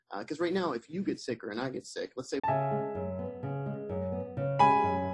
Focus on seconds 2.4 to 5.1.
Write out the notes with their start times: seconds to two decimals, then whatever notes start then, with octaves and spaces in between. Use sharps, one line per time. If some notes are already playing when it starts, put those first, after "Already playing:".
2.43 A5
2.48 C#3 E5 G#5
2.71 G#3
2.95 F#2
3.19 B3
3.43 C#3
3.66 G#3
3.89 F#2
4.12 B3
4.37 C#3
4.59 G#3 G#5 B5
4.83 F#2